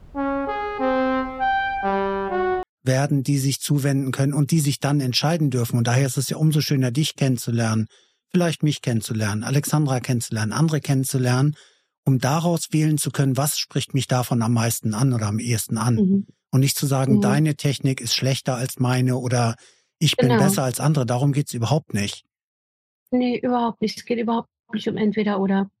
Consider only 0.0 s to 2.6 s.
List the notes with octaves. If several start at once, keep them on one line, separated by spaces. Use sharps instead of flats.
C#4
G#4
C4
G5
G3
F#4